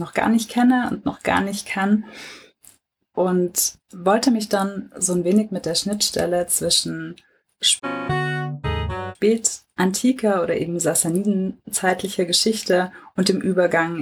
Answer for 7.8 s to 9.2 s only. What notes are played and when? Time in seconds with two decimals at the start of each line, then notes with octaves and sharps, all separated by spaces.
7.83 B2 F3 C#4
8.09 D3 B3 F#4
8.64 D#2 G#2 C#3 D#4 G#4 A4
8.89 G2 F#3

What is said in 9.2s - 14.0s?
spätantiker oder eben Sassanidenzeitlicher Geschichte und dem Übergang